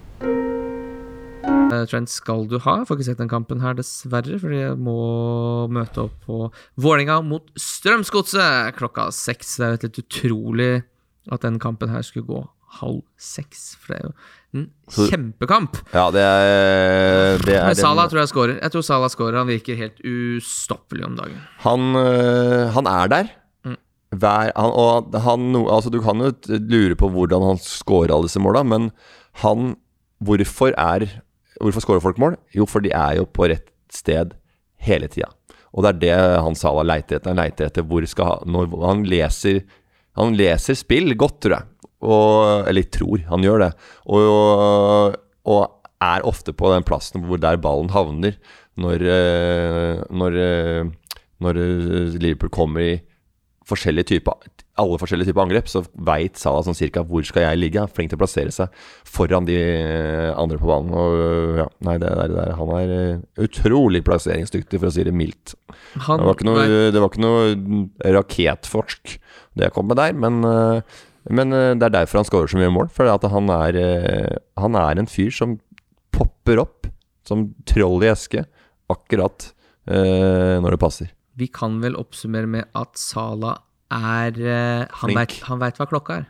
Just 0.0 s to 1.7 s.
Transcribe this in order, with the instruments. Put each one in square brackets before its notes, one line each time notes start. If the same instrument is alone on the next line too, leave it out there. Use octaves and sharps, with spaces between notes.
[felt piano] C4 A#4
[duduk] C#4 [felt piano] D#4 F#5